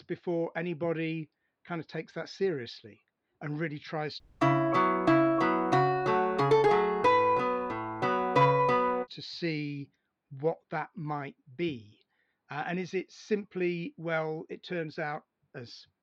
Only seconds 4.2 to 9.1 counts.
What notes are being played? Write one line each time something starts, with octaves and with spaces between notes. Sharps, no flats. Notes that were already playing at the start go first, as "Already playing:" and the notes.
C#3 E4
F#3 B3
C#3 E4
F#3 B3
C#3 F#4
F#3 A3
C#3 G#4
A4
G#4
F#3 A3
A2 B4
F#3 B3
A2
F#3 B3
C#3 B4
F#3 B3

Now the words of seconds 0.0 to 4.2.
before anybody kind of takes that seriously and really tries